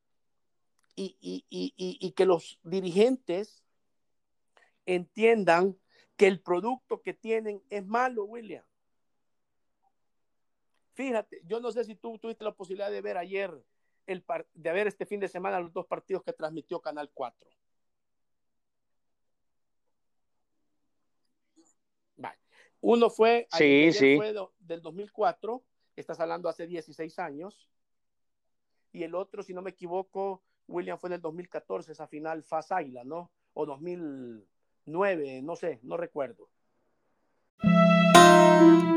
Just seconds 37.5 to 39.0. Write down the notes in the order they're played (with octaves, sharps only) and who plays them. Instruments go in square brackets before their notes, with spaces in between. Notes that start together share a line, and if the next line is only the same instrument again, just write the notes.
[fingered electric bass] F3 G#3 [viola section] E5
[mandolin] D#4 [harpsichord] F4
[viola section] E4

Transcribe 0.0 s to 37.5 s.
Y, que los dirigentes entiendan que el producto que tienen es malo, William. Fíjate, yo no sé si tú tuviste la posibilidad de ver ayer, el de ver este fin de semana los dos partidos que transmitió Canal 4. Uno fue, sí, sí. fue del 2004, estás hablando hace 16 años, y el otro, si no me equivoco, William fue en el 2014, esa final Faz Águila, ¿no? o 2009, no sé, no recuerdo.